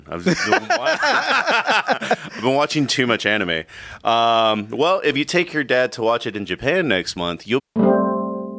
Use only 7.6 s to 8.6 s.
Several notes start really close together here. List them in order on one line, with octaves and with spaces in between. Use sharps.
A3 G3 C4